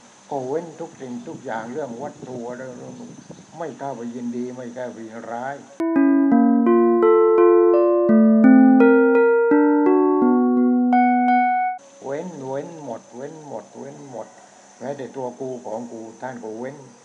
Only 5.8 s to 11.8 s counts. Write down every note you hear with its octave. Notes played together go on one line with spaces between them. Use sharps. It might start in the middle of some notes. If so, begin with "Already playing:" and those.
Already playing: E4
C#4
A#3
F4
A4
F4
D5
A3
C4
A#4
A#4
D4
F#4
B3
B3
F#5
F#5